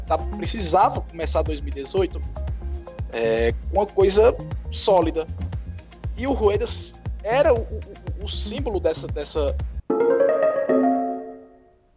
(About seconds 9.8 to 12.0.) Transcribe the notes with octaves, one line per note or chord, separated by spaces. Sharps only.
C#4 F4 A4
A#4
C5
C#5
D#5
D#5
C#5
C4 F#4 A4 D#5
F5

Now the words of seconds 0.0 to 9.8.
tá, precisava começar 2018 é, com uma coisa sólida. E o Ruedas era o, o, o símbolo dessa, dessa